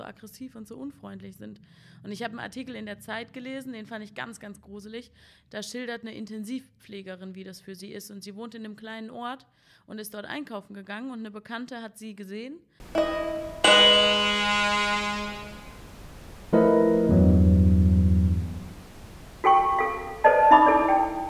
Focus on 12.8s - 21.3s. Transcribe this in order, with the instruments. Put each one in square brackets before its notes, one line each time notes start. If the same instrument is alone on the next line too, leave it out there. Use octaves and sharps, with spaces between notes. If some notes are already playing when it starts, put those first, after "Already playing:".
[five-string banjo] E4 D#5
[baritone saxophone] G#3 [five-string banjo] B4 D#5 [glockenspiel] F#7
[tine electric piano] F3 A3 E4 A#4 B4 D#5
E2 G2 E3 F#3
[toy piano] F#4 A4 G5 C#6
A4 F5
A4 B4 C5 D5 D#5 A5
D#4 E5 B5 D6 D#6
E4 A4 D5
G5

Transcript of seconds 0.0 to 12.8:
aggressiv und so unfreundlich sind. Und ich habe einen Artikel in der Zeit gelesen, den fand ich ganz, ganz gruselig. Da schildert eine Intensivpflegerin, wie das für sie ist. Und sie wohnt in einem kleinen Ort und ist dort einkaufen gegangen und eine Bekannte hat sie gesehen